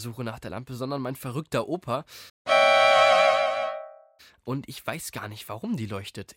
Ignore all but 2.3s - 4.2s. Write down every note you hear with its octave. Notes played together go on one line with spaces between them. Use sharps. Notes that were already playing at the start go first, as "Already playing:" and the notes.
C#5 D#5 E5 F#5 G5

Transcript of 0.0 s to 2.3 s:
Suche nach der Lampe, sondern mein verrückter Opa